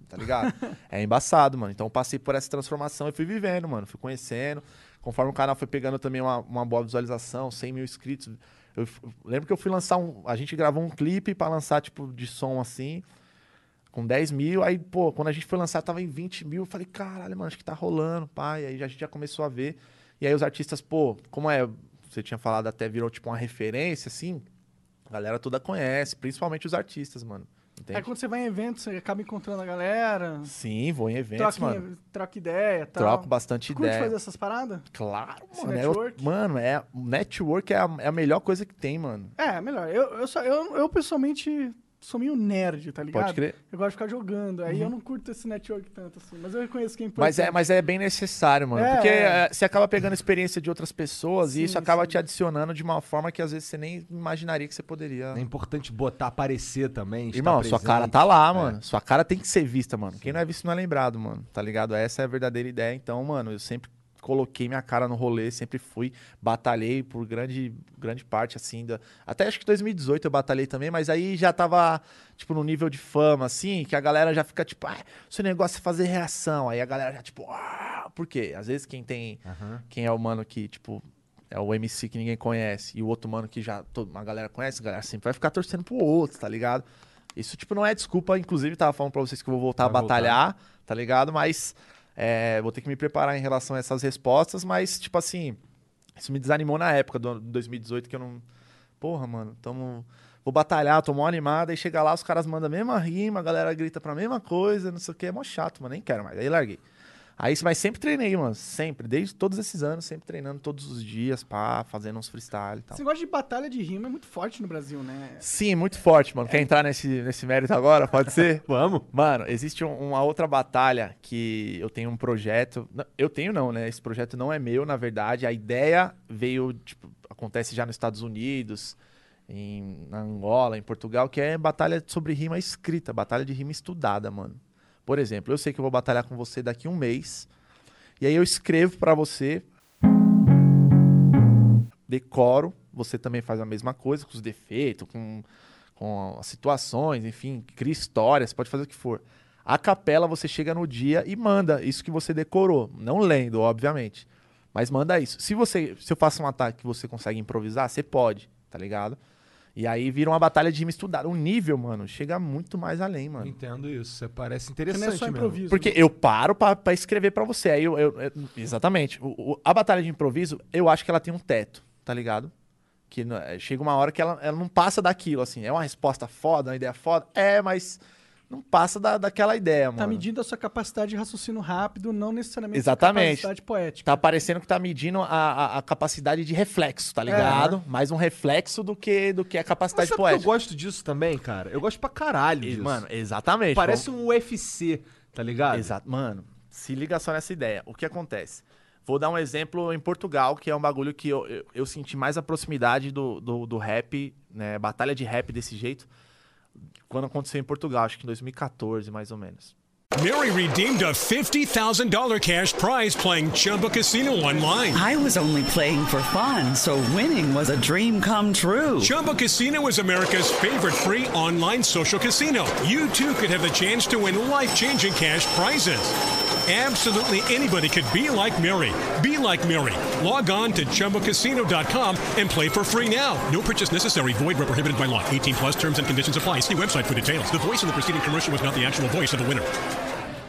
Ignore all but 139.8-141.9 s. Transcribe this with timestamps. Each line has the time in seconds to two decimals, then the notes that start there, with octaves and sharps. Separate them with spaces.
140.03 F3 G#3 C4
140.47 C#3 F#3 C#4
140.90 C#3 F#3 C#4
141.33 A#2 G#3 C#4